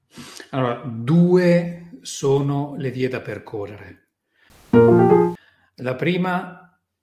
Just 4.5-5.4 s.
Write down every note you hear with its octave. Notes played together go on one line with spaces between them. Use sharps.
A#2 A#4
F3 F4
G4
F3 G#4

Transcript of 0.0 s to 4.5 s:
Allora, due sono le vie da percorrere.